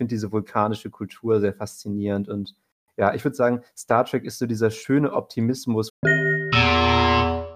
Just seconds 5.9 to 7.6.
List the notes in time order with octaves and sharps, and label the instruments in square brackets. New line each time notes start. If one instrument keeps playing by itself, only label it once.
[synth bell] D#3 G4 A#6
[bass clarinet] E2 [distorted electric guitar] A#2 [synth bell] E6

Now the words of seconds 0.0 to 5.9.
finde diese vulkanische Kultur sehr faszinierend und ja, ich würde sagen, Star Trek ist so dieser schöne Optimismus,